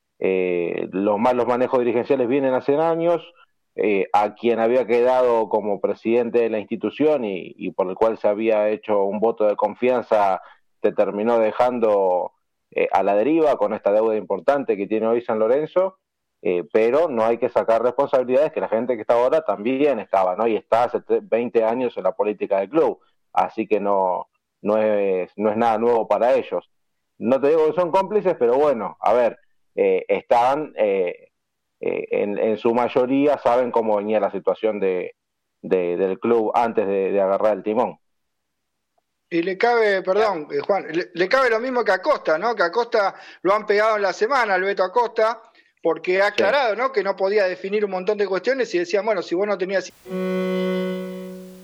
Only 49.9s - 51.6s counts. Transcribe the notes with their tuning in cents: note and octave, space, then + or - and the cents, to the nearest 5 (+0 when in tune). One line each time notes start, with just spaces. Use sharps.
F#3 +0 B4 +0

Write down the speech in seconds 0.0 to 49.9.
eh, los malos manejos dirigenciales vienen hace años, eh, a quien había quedado como presidente de la institución y, por el cual se había hecho un voto de confianza, te terminó dejando eh, a la deriva con esta deuda importante que tiene hoy San Lorenzo, pero no hay que sacar responsabilidades que la gente que está ahora también estaba, ¿no? Y está hace 20 años en la política del club, así que no, no, es, no es nada nuevo para ellos. No te digo que son cómplices, pero bueno, a ver, eh, están eh, eh, en, su mayoría saben cómo venía la situación de, del club antes de, agarrar el timón. Y le cabe, perdón, Juan, le, cabe lo mismo que a Costa, ¿no? Que a Costa lo han pegado en la semana, el Beto Acosta, porque ha aclarado, ¿no? Que no podía definir un montón de cuestiones y decía, bueno, si vos no tenías